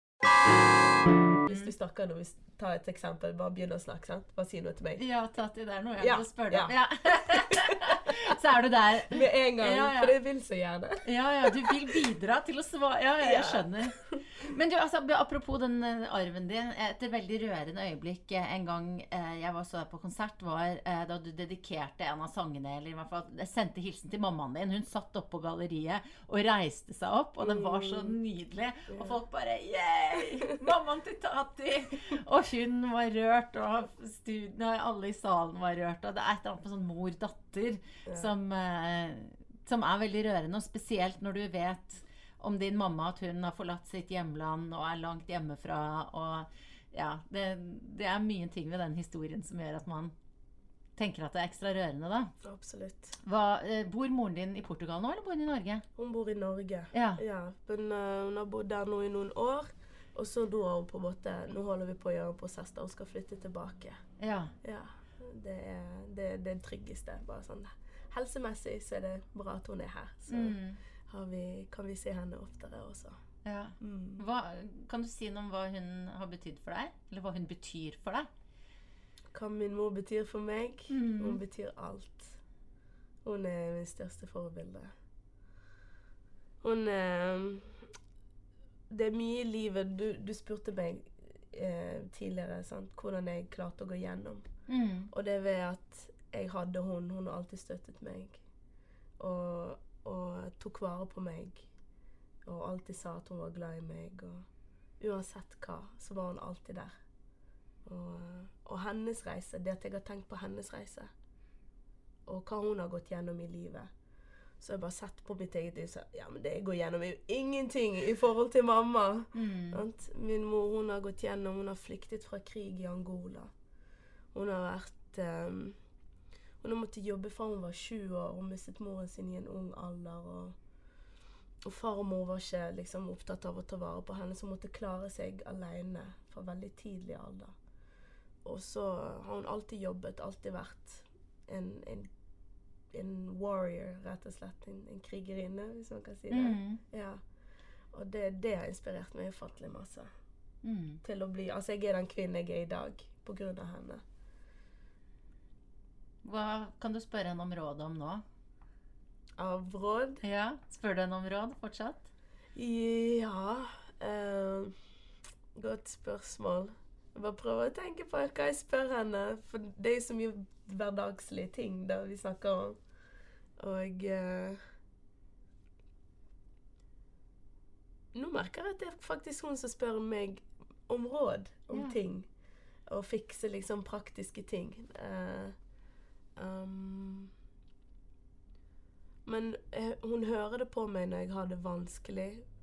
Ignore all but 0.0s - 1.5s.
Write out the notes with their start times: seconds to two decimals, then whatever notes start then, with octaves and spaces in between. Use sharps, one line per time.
0.23 C#4 C5 G#5 B5 D6 B6
0.45 A2 D#3 F#3
1.06 D3 F3 A3